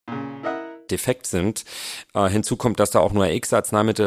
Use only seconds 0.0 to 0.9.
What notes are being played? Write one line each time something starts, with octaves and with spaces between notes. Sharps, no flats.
A#2 C#3
E4 A#4 D#5 E5 F#5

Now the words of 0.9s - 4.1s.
defekt sind. Hinzu kommt, dass da auch nur X-Arzneimittel